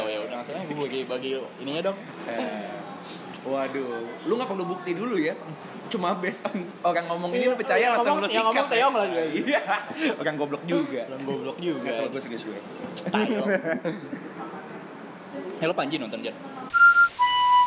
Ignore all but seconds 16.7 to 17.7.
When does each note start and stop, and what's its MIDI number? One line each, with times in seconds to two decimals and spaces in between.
16.74 17.04 89
17.20 17.61 83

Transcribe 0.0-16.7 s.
Ya udah gue bagi bagi ininya dong. Waduh, lu nggak perlu bukti dulu ya. Cuma based on orang ngomong ini Iya, lu percaya yang langsung ngomong- lu yang sikat. ngomong Teong lagi. Iya. Orang goblok juga. Dan goblok juga. Enggak sama gue serius gue. Tayo. Eh lo Panji nonton Jan?